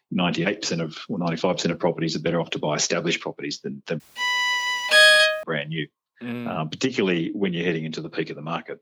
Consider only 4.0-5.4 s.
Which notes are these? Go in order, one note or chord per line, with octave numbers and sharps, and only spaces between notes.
B5
D#5 G#6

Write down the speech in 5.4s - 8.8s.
brand new mm. um, particularly when you're heading into the peak of the market.